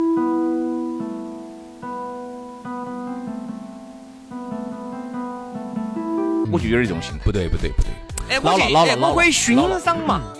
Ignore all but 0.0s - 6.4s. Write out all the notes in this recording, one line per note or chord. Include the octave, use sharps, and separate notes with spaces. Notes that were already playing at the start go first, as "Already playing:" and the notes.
Already playing: E4
B3
A3
B3
B3
B3
C4
A3
A3
B3
A3
B3
C4
B3
A3
A3
E4
G4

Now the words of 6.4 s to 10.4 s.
我就有点这种心态。不对，不对，不对。哎，老了，老了，我可以欣赏嘛，